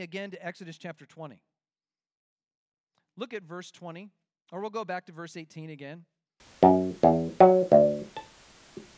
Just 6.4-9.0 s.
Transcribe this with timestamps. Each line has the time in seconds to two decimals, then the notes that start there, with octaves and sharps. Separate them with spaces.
6.63 F#2
7.03 E2
7.40 F#3
7.72 D2
8.17 A5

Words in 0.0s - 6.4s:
again to Exodus chapter 20. Look at verse 20, or we'll go back to verse 18 again.